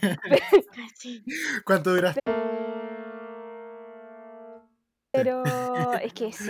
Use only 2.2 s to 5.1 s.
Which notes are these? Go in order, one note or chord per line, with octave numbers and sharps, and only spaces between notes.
A3 A#3